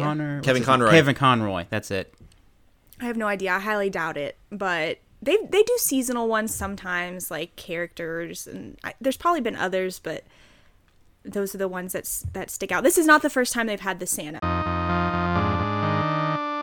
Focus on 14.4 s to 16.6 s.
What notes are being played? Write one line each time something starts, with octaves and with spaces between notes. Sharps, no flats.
F2 D#4
F2
F3
F2
G#2 D4
G#2
D#3